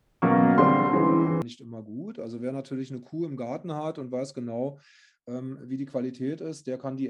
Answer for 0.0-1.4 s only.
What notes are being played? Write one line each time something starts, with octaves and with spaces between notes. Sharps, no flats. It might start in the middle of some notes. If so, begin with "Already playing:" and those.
B2 F#3 A#3 C#4 C#6
D3 G3 C4 C6
C#3 E3 G#3 C4
E3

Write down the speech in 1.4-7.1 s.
nicht immer gut. Also wer natürlich eine Kuh im Garten hat und weiß genau, ähm, wie die Qualität ist, der kann die